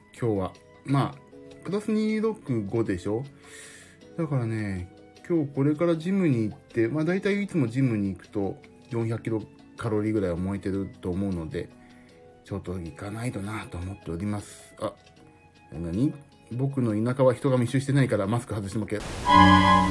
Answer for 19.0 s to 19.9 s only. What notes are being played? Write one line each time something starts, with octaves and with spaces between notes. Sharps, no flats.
F#2 D4 G#5 B5 C6 G#6